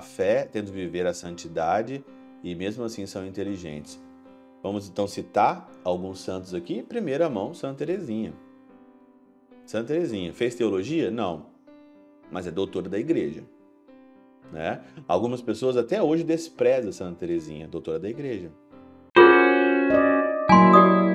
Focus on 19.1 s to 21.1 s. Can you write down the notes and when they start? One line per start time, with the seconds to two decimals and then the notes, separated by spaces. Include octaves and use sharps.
19.16 C#4 F4 F#4 G#4 A#4 C5
19.90 D5 D#5
20.49 F#3 A#3 E4 G#5 C6
20.73 G4 D5 D#6